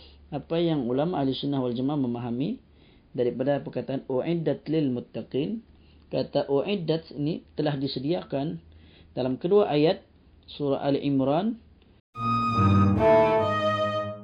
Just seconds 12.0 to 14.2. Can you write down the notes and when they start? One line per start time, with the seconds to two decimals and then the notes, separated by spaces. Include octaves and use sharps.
12.18 A1 A#2 D#6
12.51 G2 A#2 D#3
12.97 D#2 A3 E4
13.39 G#2 D#5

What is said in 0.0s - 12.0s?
apa yang ulama ahli sunnah wal jamaah memahami daripada perkataan uiddat lil muttaqin. Kata uiddat ini telah disediakan dalam kedua ayat surah Ali Imran